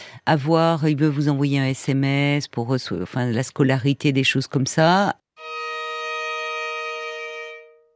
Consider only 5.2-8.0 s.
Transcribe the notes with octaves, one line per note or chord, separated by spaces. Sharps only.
A#4 D#5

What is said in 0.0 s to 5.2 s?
avoir, il veut vous envoyer un SMS pour enfin la scolarité, des choses comme ça,